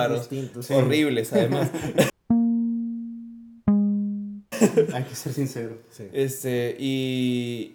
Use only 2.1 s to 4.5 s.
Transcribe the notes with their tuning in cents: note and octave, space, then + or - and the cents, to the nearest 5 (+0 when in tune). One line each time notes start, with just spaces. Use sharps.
A#3 -10
G#3 -25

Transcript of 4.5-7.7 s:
Hay que ser sincero. Sí. Este, y,